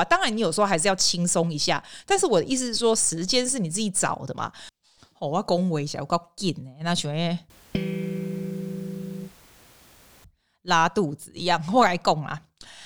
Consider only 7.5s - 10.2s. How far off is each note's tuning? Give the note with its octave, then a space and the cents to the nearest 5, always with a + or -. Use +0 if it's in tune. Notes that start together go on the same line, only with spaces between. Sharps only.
E3 +0 G3 -35